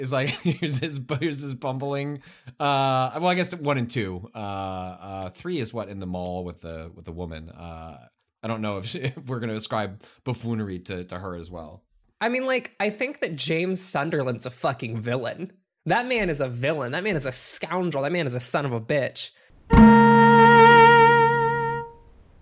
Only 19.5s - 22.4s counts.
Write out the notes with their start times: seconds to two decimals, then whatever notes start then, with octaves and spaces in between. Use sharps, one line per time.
19.73 C#3 A3 A#4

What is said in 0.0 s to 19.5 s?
Is like here's his here's his bumbling. Uh, well, I guess one and two. Uh, uh, three is what in the mall with the with the woman. Uh, I don't know if, she, if we're going to ascribe buffoonery to to her as well. I mean, like, I think that James Sunderland's a fucking villain. That man is a villain. That man is a scoundrel. That man is a son of a bitch.